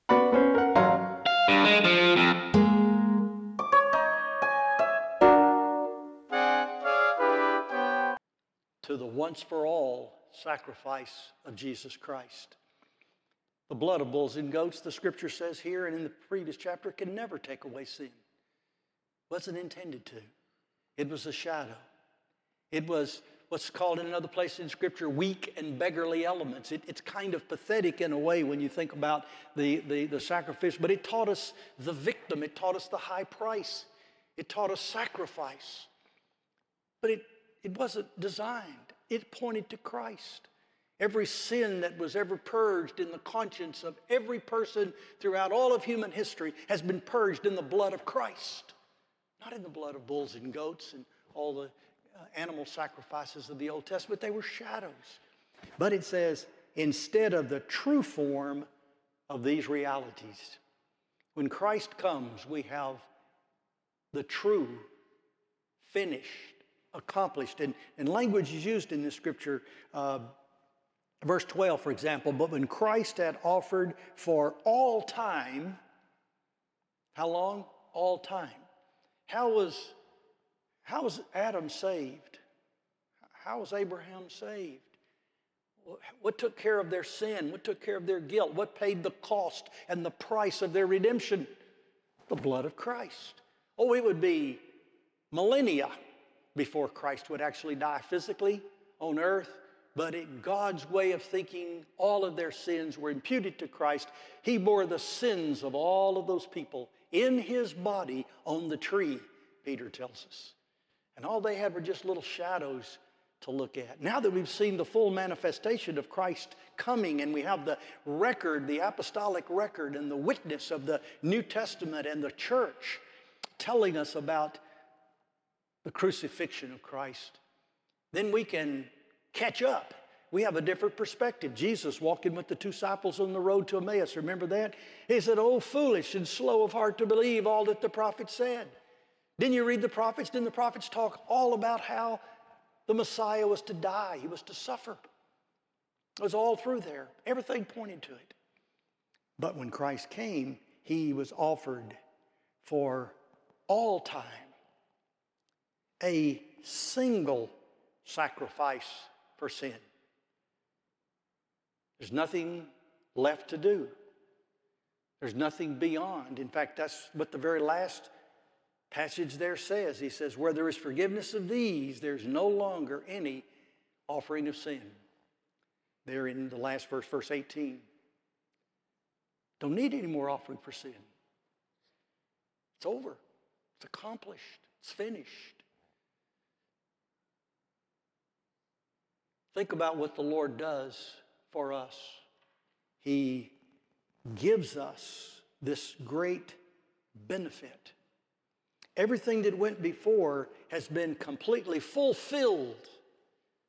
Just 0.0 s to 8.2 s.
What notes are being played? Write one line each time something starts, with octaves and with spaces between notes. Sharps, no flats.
B3 F#4 D5 F#5 B5
B3 C#4 C5
A#4 F#5
A1 F#3 C#5 F5 A#5 C6
F5
G2
G#3
F3
F2
G#3 A#3
D6
C#5
D#4
G#5
E5
D4 F#4 A#4 D5
C4 D4 G#4 D5 F#5 G#5
G#4 C#5 D5 F5
D4 E4 G4 G#4 B4
B3 G4 C5 C#5 G5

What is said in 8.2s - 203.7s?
to the once for all sacrifice of Jesus Christ. The blood of bulls and goats, the scripture says here and in the previous chapter, can never take away sin. Wasn't intended to. It was a shadow. It was what's called in another place in Scripture weak and beggarly elements. It, it's kind of pathetic in a way when you think about the, the, the sacrifice, but it taught us the victim, it taught us the high price. It taught us sacrifice. But it, it wasn't designed, it pointed to Christ. Every sin that was ever purged in the conscience of every person throughout all of human history has been purged in the blood of Christ, not in the blood of bulls and goats and all the animal sacrifices of the Old Testament. They were shadows. But it says, instead of the true form of these realities, when Christ comes, we have the true finished, accomplished. And, and language is used in this scripture. Uh, verse 12, for example, but when Christ had offered for all time, how long? All time. How was, how was Adam saved? How was Abraham saved? What took care of their sin? What took care of their guilt? What paid the cost and the price of their redemption? The blood of Christ. Oh, it would be millennia before Christ would actually die physically on earth, but in God's way of thinking, all of their sins were imputed to Christ. He bore the sins of all of those people in his body on the tree, Peter tells us. And all they had were just little shadows to look at. Now that we've seen the full manifestation of Christ coming and we have the record, the apostolic record, and the witness of the New Testament and the church telling us about the crucifixion of Christ, then we can catch up. We have a different perspective. Jesus walking with the disciples on the road to Emmaus, remember that? He said, Oh, foolish and slow of heart to believe all that the prophets said. Didn't you read the prophets? Didn't the prophets talk all about how the Messiah was to die, he was to suffer. It was all through there. Everything pointed to it. But when Christ came, he was offered for all time a single sacrifice for sin. There's nothing left to do. There's nothing beyond. In fact, that's what the very last passage there says. He says, Where there is forgiveness of these, there's no longer any offering of sin. There in the last verse, verse 18. Don't need any more offering for sin. It's over, it's accomplished, it's finished. Think about what the Lord does for us. He gives us this great benefit Everything that went before has been completely fulfilled,